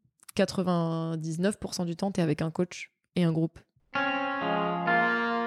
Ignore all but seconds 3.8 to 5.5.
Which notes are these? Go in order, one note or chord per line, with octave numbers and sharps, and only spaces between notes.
C4 C#4
F3 G#3
A#3 F4